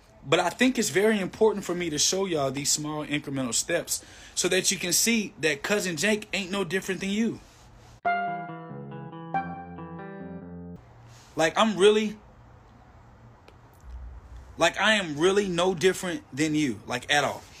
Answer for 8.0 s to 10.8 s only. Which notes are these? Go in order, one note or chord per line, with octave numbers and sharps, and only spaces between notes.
G3 F5
E3
E3
C#2
E3
E3
F2 G5
F2
E3
G3
F2
F2